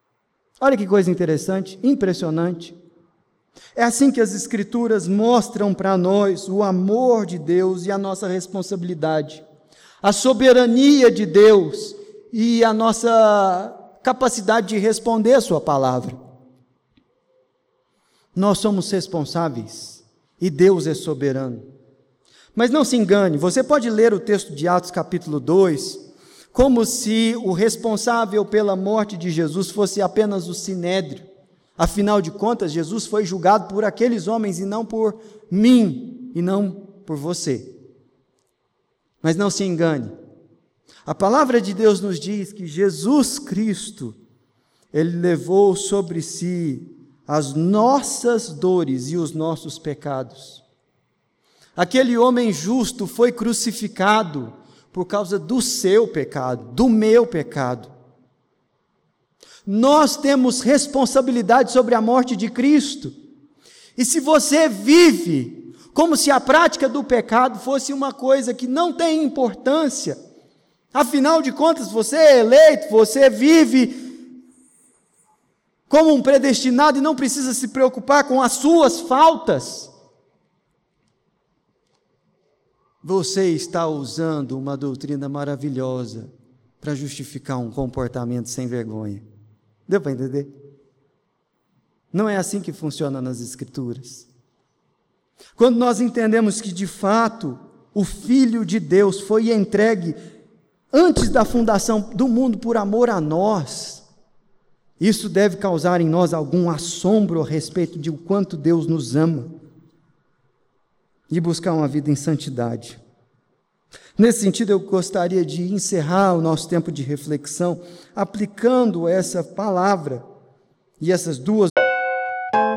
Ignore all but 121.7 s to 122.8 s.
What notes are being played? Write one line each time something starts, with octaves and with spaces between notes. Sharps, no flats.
C5 F#5
A3 C5 G#5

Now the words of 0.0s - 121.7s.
Olha que coisa interessante, impressionante. É assim que as Escrituras mostram para nós o amor de Deus e a nossa responsabilidade a soberania de Deus e a nossa capacidade de responder a Sua palavra. Nós somos responsáveis e Deus é soberano. Mas não se engane, você pode ler o texto de Atos, capítulo 2, como se o responsável pela morte de Jesus fosse apenas o sinédrio. Afinal de contas, Jesus foi julgado por aqueles homens e não por mim e não por você. Mas não se engane. A palavra de Deus nos diz que Jesus Cristo, ele levou sobre si as nossas dores e os nossos pecados. Aquele homem justo foi crucificado por causa do seu pecado, do meu pecado. Nós temos responsabilidade sobre a morte de Cristo. E se você vive como se a prática do pecado fosse uma coisa que não tem importância. Afinal de contas, você é eleito, você vive como um predestinado e não precisa se preocupar com as suas faltas. Você está usando uma doutrina maravilhosa para justificar um comportamento sem vergonha. Deu para entender? Não é assim que funciona nas Escrituras. Quando nós entendemos que de fato o Filho de Deus foi entregue antes da fundação do mundo por amor a nós, isso deve causar em nós algum assombro a respeito de o quanto Deus nos ama e buscar uma vida em santidade. Nesse sentido, eu gostaria de encerrar o nosso tempo de reflexão aplicando essa palavra e essas duas